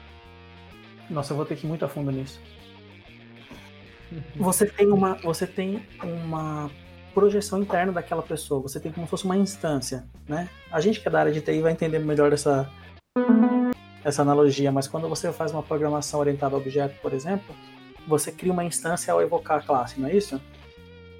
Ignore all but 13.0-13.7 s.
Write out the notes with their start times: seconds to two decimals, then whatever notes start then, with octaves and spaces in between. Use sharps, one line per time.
13.16 B3
13.29 A3
13.42 B3